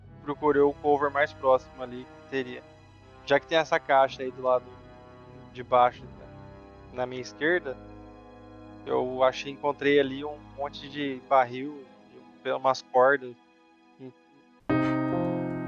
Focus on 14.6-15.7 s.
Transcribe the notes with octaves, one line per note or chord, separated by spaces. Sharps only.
C3 D#4
F3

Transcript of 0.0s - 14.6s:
procurei o cover mais próximo ali que teria. Já que tem essa caixa aí do lado de baixo, né, na minha esquerda, eu achei, encontrei ali um monte de barril, de umas cordas,